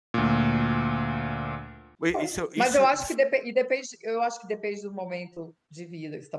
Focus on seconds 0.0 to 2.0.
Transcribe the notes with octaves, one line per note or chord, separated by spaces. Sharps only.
D2 A#2